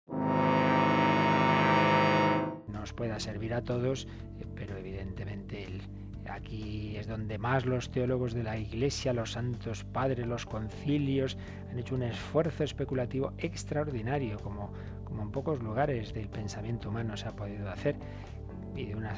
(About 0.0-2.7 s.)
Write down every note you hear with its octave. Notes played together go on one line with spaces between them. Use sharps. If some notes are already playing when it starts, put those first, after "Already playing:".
G#1 D#2 C3 E3 A#5